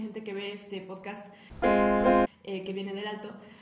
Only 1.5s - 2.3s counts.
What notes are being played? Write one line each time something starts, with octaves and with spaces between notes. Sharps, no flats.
G#3 C4 F4
G#3 C4 F4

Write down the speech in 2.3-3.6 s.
eh, que viene del alto.